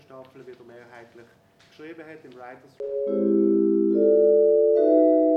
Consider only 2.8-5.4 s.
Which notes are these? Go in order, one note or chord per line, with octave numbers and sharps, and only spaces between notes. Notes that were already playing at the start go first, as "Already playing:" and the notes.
Already playing: G#4 C#5
G#3 C4 E4 G4 C5
F4 A4 D5
D#4 F#4 B4 E5